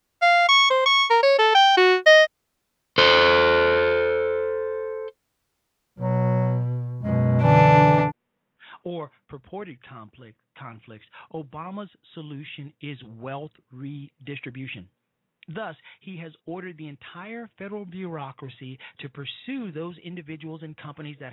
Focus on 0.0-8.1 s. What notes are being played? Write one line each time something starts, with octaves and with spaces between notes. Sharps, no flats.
F5
C#6
C5
C#6
A#4
C#5
A4
G5
F#4
D#5
A4 C5
B2 F#3
F#2 B2 G#3
D3 E3 D4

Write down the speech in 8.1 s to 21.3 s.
or purported conflict, conflicts, Obama's solution is wealth redistribution. Thus, he has ordered the entire federal bureaucracy to pursue those individuals and companies that